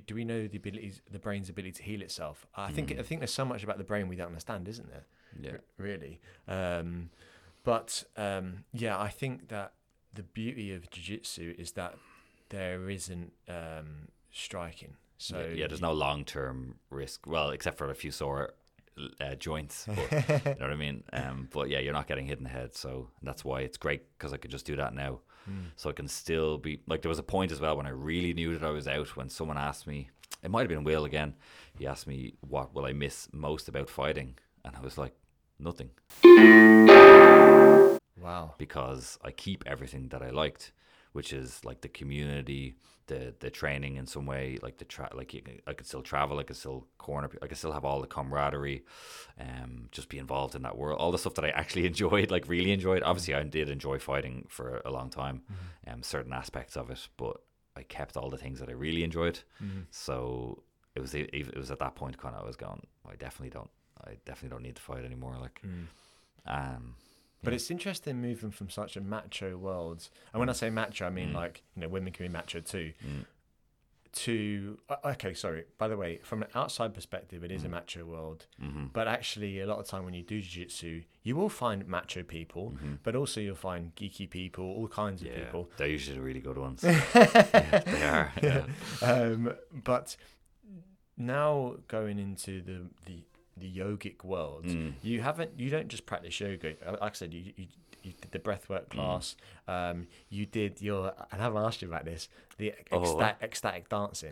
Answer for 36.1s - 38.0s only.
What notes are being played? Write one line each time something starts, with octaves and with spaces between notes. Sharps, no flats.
F4
A2
D2 F4 G4 C#5 D#5